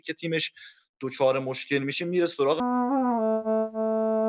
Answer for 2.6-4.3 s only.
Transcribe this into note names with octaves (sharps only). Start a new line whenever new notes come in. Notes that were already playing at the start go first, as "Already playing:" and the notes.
Already playing: B3
C#4
C4
B3
A#3
A3
A3
A3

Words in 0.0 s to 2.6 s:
که تیمش دوچار مشکل میشه میره سراغ